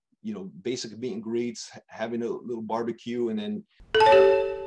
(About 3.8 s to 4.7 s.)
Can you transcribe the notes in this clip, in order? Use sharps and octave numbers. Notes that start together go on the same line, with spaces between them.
A4
A5
C#5
G4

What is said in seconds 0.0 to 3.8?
you know, basic meet and greets, having a little barbecue and then,